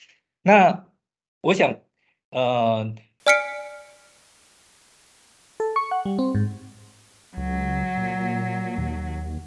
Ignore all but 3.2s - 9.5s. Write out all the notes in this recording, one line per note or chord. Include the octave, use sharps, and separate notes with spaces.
D5 G#5 F6 B6 C#7 D7
A4
C#6
F#5
G3
C4
G#2
C#2 F#3
A#2
D#2